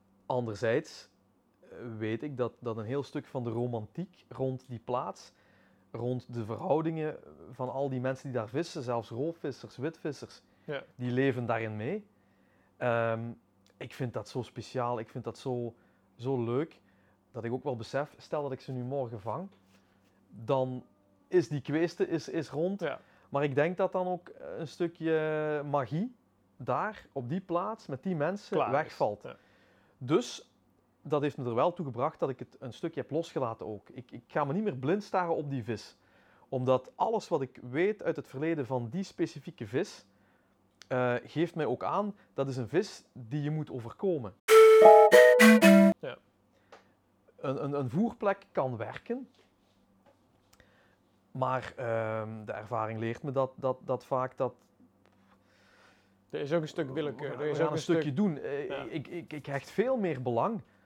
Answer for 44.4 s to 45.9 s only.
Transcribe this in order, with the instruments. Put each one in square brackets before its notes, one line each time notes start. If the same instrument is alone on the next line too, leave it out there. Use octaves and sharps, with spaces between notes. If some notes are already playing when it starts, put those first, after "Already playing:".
[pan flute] A4
[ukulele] D#5 E5 G#5
[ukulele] A4 B4 [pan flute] D#5
[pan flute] A3
[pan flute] G3 [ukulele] E4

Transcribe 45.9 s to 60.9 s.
Ja. Een, een, een voerplek kan werken, maar ehm, de ervaring leert me dat, dat, dat vaak dat Er is ook een stuk willekeur. Er is ook een stukje doen. Eh, Ja. ik, ik, ik hecht veel meer belang